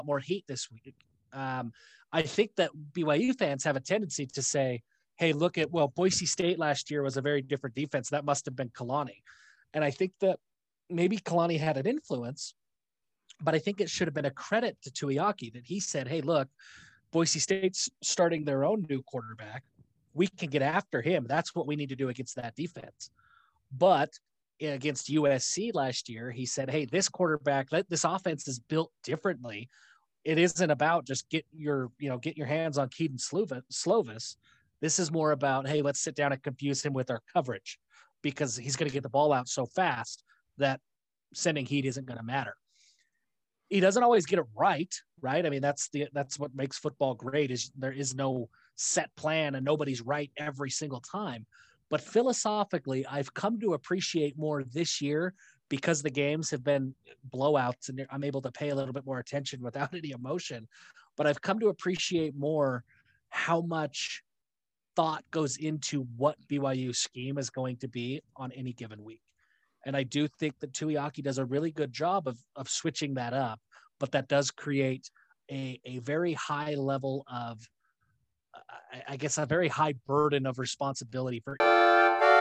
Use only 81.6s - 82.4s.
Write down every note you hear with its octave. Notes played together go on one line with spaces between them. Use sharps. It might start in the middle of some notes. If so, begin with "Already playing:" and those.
Already playing: F4 A4 D5 G5
F#4 A4 D5 F5